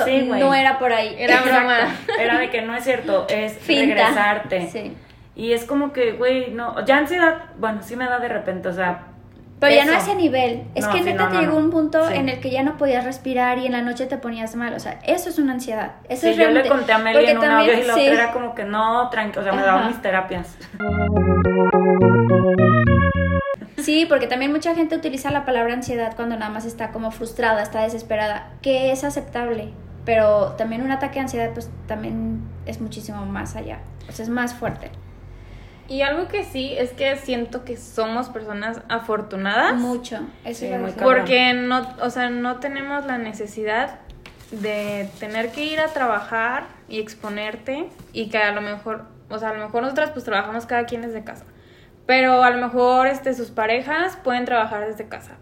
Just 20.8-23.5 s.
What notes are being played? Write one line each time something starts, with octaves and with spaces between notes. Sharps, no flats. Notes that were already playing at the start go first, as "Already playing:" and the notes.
Already playing: G#3 F5
F2
F#3 G#4
F#3 A#4
F#3 G#4
A#2 A#4
F#3 C#5
A#2 D#5
F2 C#5
F2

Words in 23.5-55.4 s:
Sí, porque también mucha gente utiliza la palabra ansiedad cuando nada más está como frustrada, está desesperada, que es aceptable. Pero también un ataque de ansiedad, pues también es muchísimo más allá. O sea, es más fuerte. Y algo que sí es que siento que somos personas afortunadas. Mucho. Eso Sí, a muy. Porque no, o sea, no tenemos la necesidad de tener que ir a trabajar y exponerte y que a lo mejor, o sea, a lo mejor nosotras pues trabajamos cada quien desde casa. Pero a lo mejor este, sus parejas pueden trabajar desde casa.